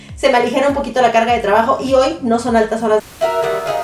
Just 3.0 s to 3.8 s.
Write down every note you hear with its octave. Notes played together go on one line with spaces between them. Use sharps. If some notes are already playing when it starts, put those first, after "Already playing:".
E4 F#4 A#4 E5
D#3 G3 F#5
D#4 E4 G#4 F5